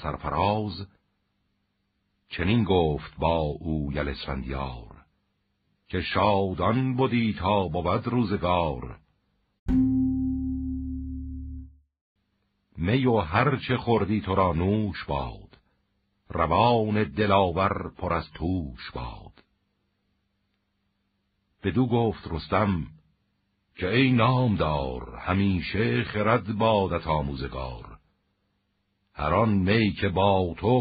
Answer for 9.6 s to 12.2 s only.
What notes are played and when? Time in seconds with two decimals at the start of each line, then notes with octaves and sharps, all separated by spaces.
9.68 D1 C4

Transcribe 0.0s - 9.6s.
سرفراز. چنین گفت با او یل اسفندیار که شادان بودی تا بود روزگار.